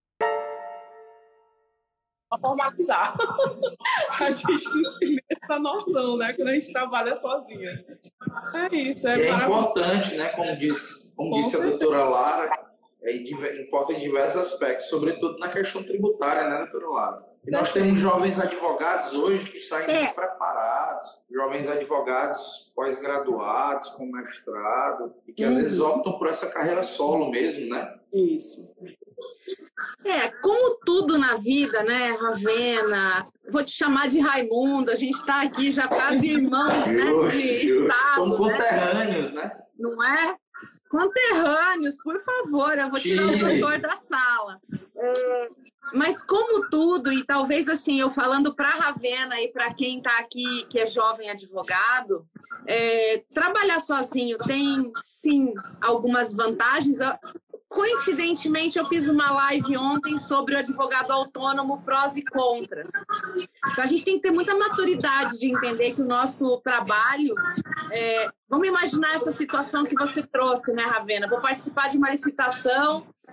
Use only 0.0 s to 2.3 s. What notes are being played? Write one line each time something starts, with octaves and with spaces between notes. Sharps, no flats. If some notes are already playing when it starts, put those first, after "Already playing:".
A4 D5 F5 A#5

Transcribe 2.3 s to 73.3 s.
formalizar. a gente não tem essa noção, né? Quando a gente trabalha sozinha. É isso. É, é importante, né? Como disse, como disse a doutora Lara, é, importa em diversos aspectos, sobretudo na questão tributária, né, doutora Lara? E nós temos jovens advogados hoje que saem é. preparados, jovens advogados pós-graduados, com mestrado, e que uhum. às vezes optam por essa carreira solo mesmo, né? Isso. É, como tudo na vida, né, Ravena? Vou te chamar de Raimundo, a gente está aqui já quase irmãos, né? De estado. Somos né? conterrâneos, né? Não é? Conterrâneos, por favor, eu vou tirar o doutor da sala. É, mas como tudo, e talvez assim, eu falando para Ravena e para quem está aqui, que é jovem advogado, é, trabalhar sozinho tem sim algumas vantagens. Coincidentemente, eu fiz uma live ontem sobre o advogado autônomo, prós e contras. Então, a gente tem que ter muita maturidade de entender que o nosso trabalho. É, vamos imaginar essa situação que você trouxe, né, Ravena? Vou participar de uma licitação